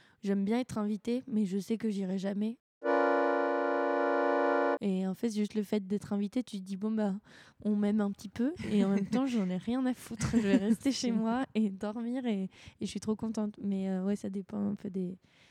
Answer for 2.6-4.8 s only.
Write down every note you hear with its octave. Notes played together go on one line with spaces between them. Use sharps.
C#4 F4 A#4 B4 D5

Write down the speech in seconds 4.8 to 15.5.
Et en fait, juste le fait d'être invitée, tu te dis, bon, bah, on m'aime un petit peu. Et en même temps, j'en ai rien à foutre. Je vais rester chez moi et dormir. Et, et, je suis trop contente. Mais euh, ouais, ça dépend un peu des,